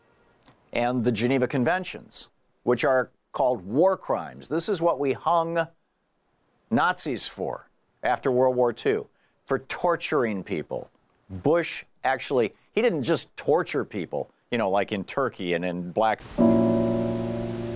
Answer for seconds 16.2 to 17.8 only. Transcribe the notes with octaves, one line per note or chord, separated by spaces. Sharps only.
A#1 A#2 F#3 C#4 E4